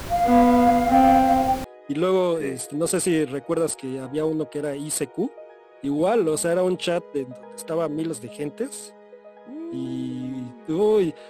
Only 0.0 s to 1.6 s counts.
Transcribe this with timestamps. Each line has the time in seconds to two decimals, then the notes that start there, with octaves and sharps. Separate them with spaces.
0.10 F5
0.26 B3
0.88 C4
1.46 G5